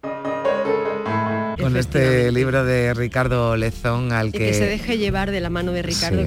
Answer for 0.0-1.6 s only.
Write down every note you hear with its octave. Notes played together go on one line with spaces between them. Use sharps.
C#3 D#5
C#3 D#5
G#3 C#5
C#3 A4
G#3
A2
A2